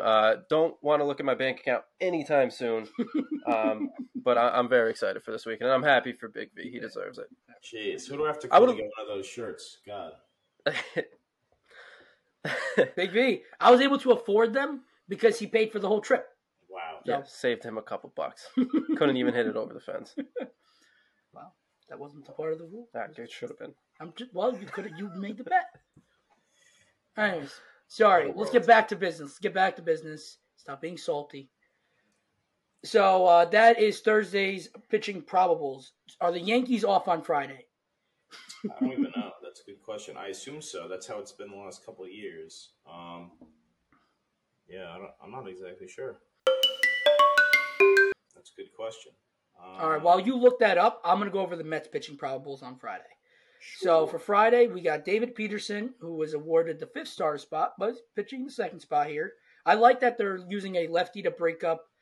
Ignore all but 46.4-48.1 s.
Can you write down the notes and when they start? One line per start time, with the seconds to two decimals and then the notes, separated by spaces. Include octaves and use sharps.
46.47 C5
46.63 F#7
46.83 B6
47.06 D5
47.19 C#6
47.38 F#6
47.53 C7
47.80 G4
47.97 G6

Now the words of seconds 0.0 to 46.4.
Uh, don't want to look at my bank account anytime soon, um, but I, I'm very excited for this weekend, and I'm happy for Big V. He deserves it. Jeez, who do I have to I call to would've- get one of those shirts? God. Big V. I was able to afford them because he paid for the whole trip. Wow. yeah, saved him a couple bucks. Couldn't even hit it over the fence. Wow, that wasn't a part of the rule. That it should have been. I'm just well, you could have you made the bet. Anyways, sorry. Let's get back to business. Let's get back to business. Stop being salty. So uh, that is Thursday's pitching probables. Are the Yankees off on Friday? I don't even know. That's a good question. I assume so. That's how it's been the last couple of years. Um, yeah, I don't, I'm not exactly sure.